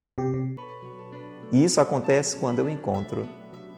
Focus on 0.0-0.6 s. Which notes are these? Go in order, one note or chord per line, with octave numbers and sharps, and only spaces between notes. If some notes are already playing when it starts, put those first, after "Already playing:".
C3 G4
C3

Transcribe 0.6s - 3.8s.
E isso acontece quando eu encontro